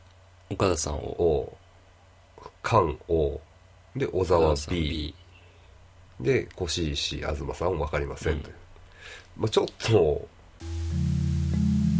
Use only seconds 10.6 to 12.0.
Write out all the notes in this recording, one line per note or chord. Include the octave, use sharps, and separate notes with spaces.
E2
C#3 F3 G#3
E2
C#3 F3 G#3
E3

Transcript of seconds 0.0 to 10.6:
岡田さんー、を 菅 O で小沢 B で越石東さん分かりませんという、まあ、ちょっと